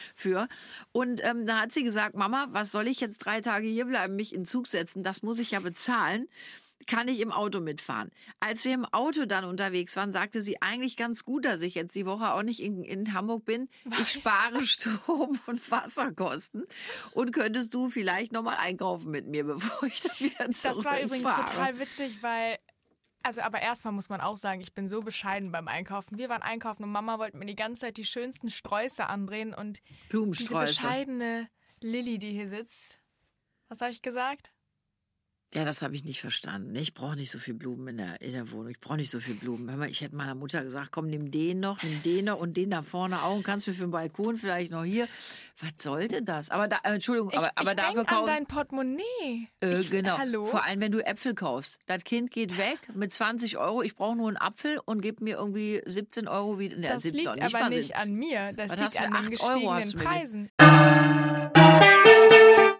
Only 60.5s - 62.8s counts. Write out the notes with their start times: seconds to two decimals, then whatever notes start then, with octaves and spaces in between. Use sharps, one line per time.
60.59 D3 D4
61.55 D#3 D#4
61.81 G3 G4
62.05 A3 A4
62.30 A3 A4
62.57 G4